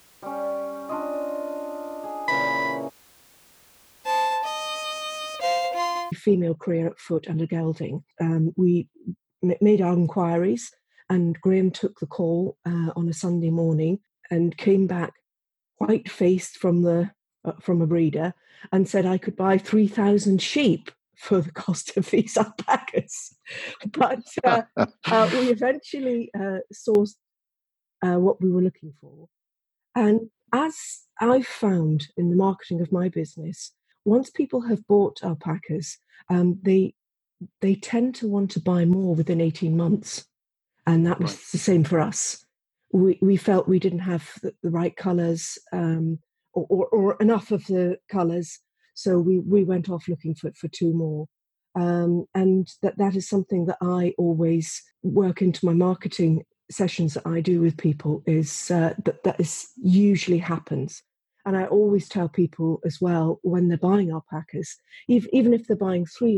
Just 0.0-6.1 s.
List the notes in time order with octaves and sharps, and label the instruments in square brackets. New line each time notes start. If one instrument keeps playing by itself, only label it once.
[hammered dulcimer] G3 C#4
D4 F4 D#5
G#4
[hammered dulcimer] A#2 C#3 E3 [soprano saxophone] B5
[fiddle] C5 A5
D#5
C5 F5
F4 C6